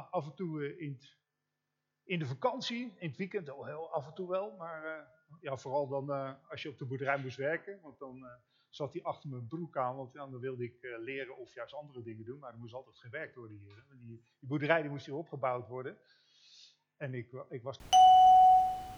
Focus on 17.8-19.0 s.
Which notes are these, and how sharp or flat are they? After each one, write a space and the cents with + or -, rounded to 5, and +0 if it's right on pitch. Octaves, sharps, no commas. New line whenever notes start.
F#5 +10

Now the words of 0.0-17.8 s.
af en toe uh, in, in, de vakantie, in het weekend al heel af en toe wel. Maar uh, ja, vooral dan als je op de boerderij moest werken. Want dan zat hij achter mijn broek aan, want dan wilde ik leren of juist andere dingen doen. Maar er moest altijd gewerkt worden hier. Die, die boerderij die moest hier opgebouwd worden. En ik, ik was